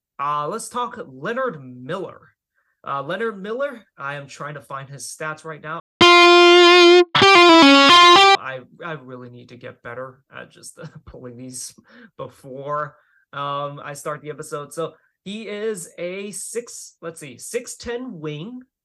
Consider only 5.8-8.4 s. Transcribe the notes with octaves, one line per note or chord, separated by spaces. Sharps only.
F4
G4
F4
E4
C#4
F4
G4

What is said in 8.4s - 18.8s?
I I really need to get better at just uh, pulling these before um, I start the episode. So he is a six, let's see, six ten wing